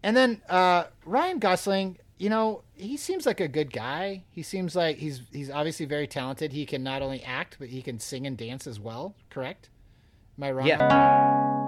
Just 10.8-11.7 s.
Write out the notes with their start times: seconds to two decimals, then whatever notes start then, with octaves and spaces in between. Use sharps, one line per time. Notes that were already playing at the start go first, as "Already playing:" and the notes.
Already playing: C#3 G#3 B3
10.90 C#4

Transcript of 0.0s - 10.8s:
And then uh, Ryan Gosling, you know, he seems like a good guy. He seems like he's he's obviously very talented. He can not only act, but he can sing and dance as well. Correct? Am I wrong Yes.